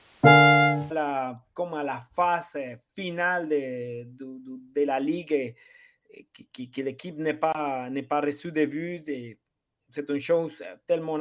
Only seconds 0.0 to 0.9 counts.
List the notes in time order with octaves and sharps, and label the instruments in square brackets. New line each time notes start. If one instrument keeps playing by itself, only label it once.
[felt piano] D3 A#4 G#5 [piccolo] F5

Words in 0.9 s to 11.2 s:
la, comme à la phase finale de, de, de la ligue, que, que l'équipe n'est pas, pas reçu de buts. C'est une chose tellement